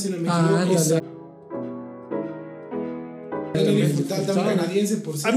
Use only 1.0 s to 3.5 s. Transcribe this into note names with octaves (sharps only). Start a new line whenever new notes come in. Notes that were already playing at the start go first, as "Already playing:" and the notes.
Already playing: C#3 E3 G3
B2 G3 C#4 E4
D#3 G#3 C#4 E4 A#4
E3 G#3 B3
D#3 G#3 C#4 G4 B4